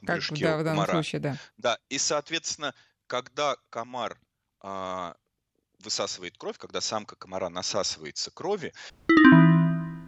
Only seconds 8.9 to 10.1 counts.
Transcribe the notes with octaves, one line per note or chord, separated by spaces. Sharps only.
E4
D#4
C4
E3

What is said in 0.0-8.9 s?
как, брюшке да, у комара. Случае, да. да, и соответственно, когда комар э, высасывает кровь, когда самка комара насасывается крови,